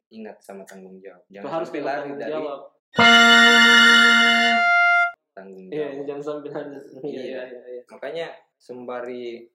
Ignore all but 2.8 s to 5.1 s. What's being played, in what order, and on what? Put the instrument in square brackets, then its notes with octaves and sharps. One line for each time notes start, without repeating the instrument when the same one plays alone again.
[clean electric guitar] A#3 [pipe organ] F5 [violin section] F#6 A6 A#6